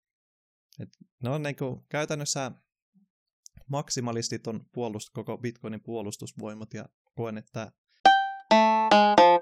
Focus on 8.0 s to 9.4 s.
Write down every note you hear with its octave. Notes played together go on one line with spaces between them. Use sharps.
G5
A3
G#3
F3